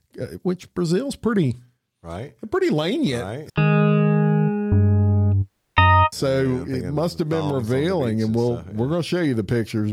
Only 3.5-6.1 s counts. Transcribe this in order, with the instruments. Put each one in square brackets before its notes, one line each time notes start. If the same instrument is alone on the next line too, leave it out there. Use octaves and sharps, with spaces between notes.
[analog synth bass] D#3 [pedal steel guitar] G#3
[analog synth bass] G2
[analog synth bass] F#2 [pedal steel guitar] D#5 A#5